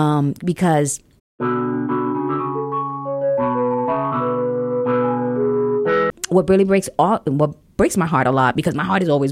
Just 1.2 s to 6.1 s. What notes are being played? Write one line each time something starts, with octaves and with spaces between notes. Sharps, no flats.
B2 D3 F#4
D4
D4
B2 D3 F#4
D4
C#3
F#4
D3
C#3 C#6
A4
C#6
C#6
C#5
C#5
B2 A5
B4
A5
C#3 E5
C#6
B2 D3
B4
B4
B4
B4
B2 D3 B4
G#5
B4
G#4
G#4
G#4
E3 G#3 B4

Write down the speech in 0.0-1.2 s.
um, because